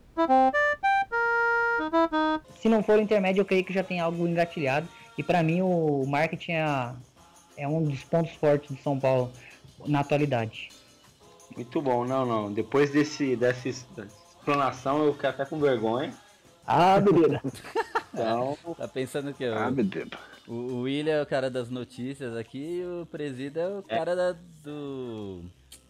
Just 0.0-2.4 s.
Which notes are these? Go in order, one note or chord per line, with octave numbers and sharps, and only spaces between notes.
E4
C4
D5
G5
A#4
D#4
E4
D#4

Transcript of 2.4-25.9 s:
se não for o intermédio, eu creio que já tem algo engatilhado. E para mim, o marketing é, é um dos pontos fortes de São Paulo na atualidade. Muito bom, não, não. Depois desse, dessa es- dessa explanação, eu fiquei até com vergonha. Ah, beleza. Então, Tá pensando que Ah, o, o, o William é o cara das notícias aqui e o Presida é o cara da, do,